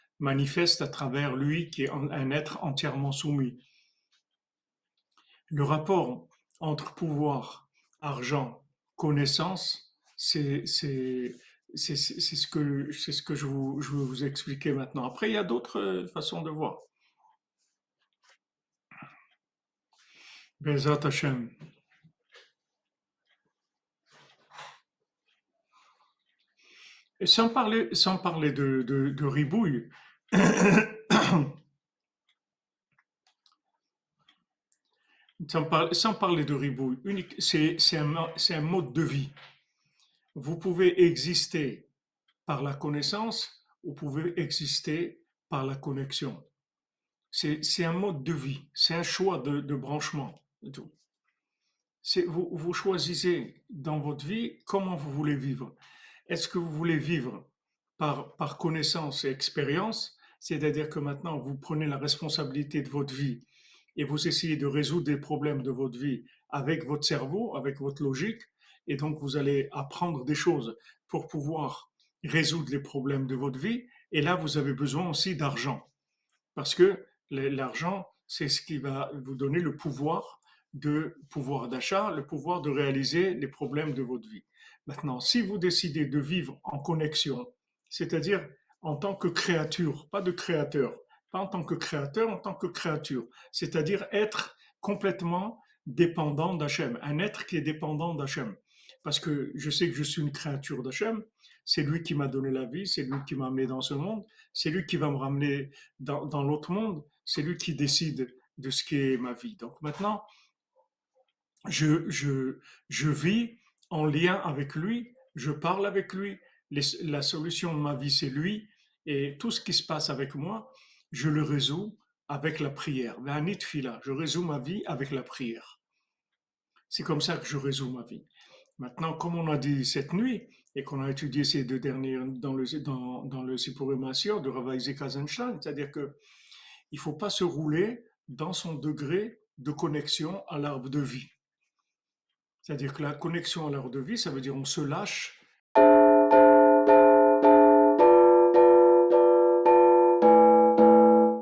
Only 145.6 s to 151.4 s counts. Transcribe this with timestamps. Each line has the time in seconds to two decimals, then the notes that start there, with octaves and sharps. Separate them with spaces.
145.75 D4 G#4 C5 E5 A5
146.31 D4 G#4 C5 E5 A5
146.87 D4 G#4 C5 E5 A5
147.42 D4 G#4 C5 E5 A5
147.99 F4 B4 D5 A5
148.54 F4 B4 D5 A5
149.10 F4 B4 D5 A5
149.66 F4 B4 D5 A5
150.22 A3 E4 B4 D5 G#5
150.78 A3 E4 B4 D5 G#5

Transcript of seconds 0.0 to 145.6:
manifeste à travers lui, qui est un être entièrement soumis. Le rapport entre pouvoir, argent, connaissance, c'est c'est ce que c'est ce que je vous je veux vous expliquer maintenant. Après, il y a d'autres façons de voir. Bezat Hashem. Sans parler, sans parler de, de ribouille, Sans parler, de ribouille, c'est un, mode de vie. Vous pouvez exister par la connaissance, vous pouvez exister par la connexion. C'est un mode de vie, c'est un choix de, branchement. Vous, choisissez dans votre vie comment vous voulez vivre. Est-ce que vous voulez vivre par connaissance et expérience, c'est-à-dire que maintenant vous prenez la responsabilité de votre vie et vous essayez de résoudre des problèmes de votre vie avec votre cerveau, avec votre logique, et donc vous allez apprendre des choses pour pouvoir résoudre les problèmes de votre vie. Et là, vous avez besoin aussi d'argent, parce que l'argent, c'est ce qui va vous donner le pouvoir de pouvoir d'achat, le pouvoir de réaliser les problèmes de votre vie. Maintenant, si vous décidez de vivre en connexion, c'est-à-dire en tant que créature, pas de créateur, en tant que créateur, en tant que créature, c'est-à-dire être complètement dépendant d'Hachem, un être qui est dépendant d'Hachem. Parce que je sais que je suis une créature d'Hachem, c'est lui qui m'a donné la vie, c'est lui qui m'a amené dans ce monde, c'est lui qui va me ramener dans, l'autre monde, c'est lui qui décide de ce qui est ma vie. Donc maintenant, je vis en lien avec lui, je parle avec lui, la solution de ma vie c'est lui, et tout ce qui se passe avec moi, je le résous avec la prière. Je résous ma vie avec la prière. C'est comme ça que je résous ma vie. Maintenant, comme on a dit cette nuit, et qu'on a étudié ces deux derniers dans le, dans, dans le de Kazenstein, c'est-à-dire que il faut pas se rouler dans son degré de connexion à l'arbre de vie. C'est-à-dire que la connexion à l'arbre de vie, ça veut dire on se lâche